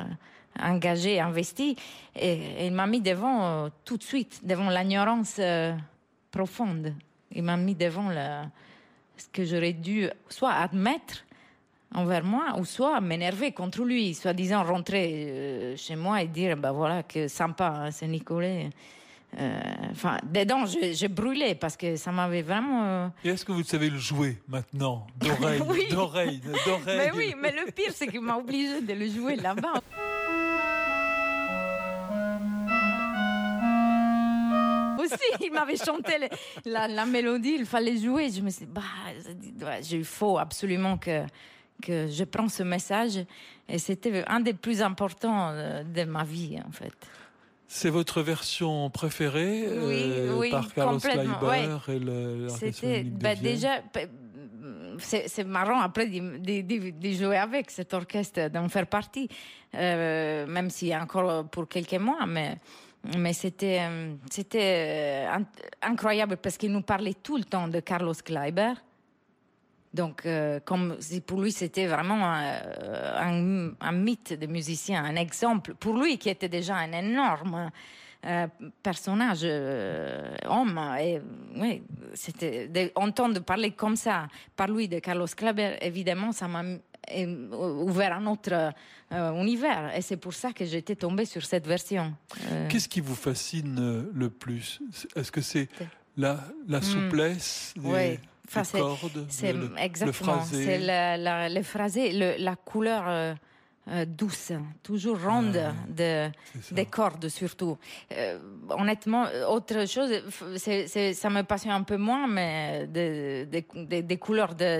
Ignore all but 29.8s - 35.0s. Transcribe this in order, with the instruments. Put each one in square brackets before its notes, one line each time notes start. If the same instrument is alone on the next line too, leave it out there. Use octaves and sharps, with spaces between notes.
[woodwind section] G#4 [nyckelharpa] E5
[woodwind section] E4
D#4
C#4
C#4
F#3
F#3
G#3
G#3
[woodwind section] A#3 [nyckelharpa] E5
[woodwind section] G#3
A#3
[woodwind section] G#3 [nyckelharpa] F#5
[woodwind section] A#3 [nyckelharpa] E5
[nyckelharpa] D#5